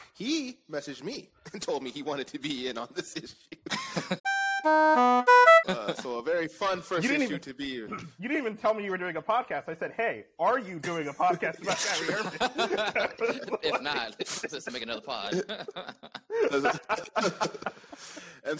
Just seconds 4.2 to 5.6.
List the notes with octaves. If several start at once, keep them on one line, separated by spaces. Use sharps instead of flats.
G5
D#4
B3
B4
E5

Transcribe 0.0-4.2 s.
He messaged me and told me he wanted to be in on this issue.